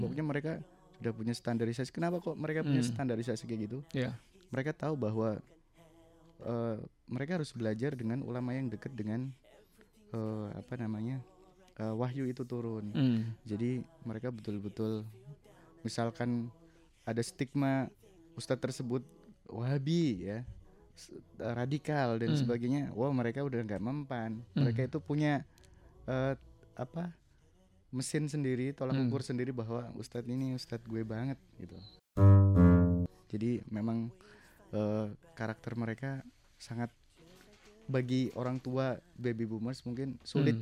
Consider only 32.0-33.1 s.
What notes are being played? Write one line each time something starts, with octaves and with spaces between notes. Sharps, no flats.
G2
F2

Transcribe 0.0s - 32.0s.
pokoknya mereka sudah punya standarisasi kenapa kok mereka punya Hmm. standarisasi kayak gitu Iya. mereka tahu bahwa eh, mereka harus belajar dengan ulama yang dekat dengan eh, apa namanya eh, wahyu itu turun Hmm. jadi mereka betul-betul misalkan ada stigma ustadz tersebut wahabi ya s- radikal dan Hmm. sebagainya wah mereka udah nggak mempan mereka itu punya eh, apa mesin sendiri tolak Hmm. ukur sendiri bahwa ustadz ini ustadz gue banget gitu